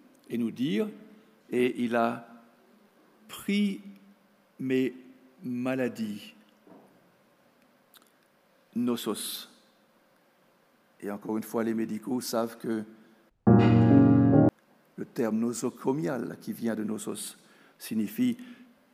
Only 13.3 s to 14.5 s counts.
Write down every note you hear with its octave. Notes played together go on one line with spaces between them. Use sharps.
F#2 A#2 D#3 F#3 C#4
C#3
D#3 F#3 C#4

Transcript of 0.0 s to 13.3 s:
et nous dire, et il a pris mes maladies, nosos. Et encore une fois, les médicaux savent que